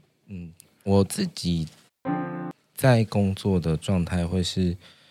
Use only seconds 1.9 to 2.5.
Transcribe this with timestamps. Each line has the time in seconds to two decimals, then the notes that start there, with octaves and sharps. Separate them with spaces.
2.05 D3 F3 C4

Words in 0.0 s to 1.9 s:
嗯，我自己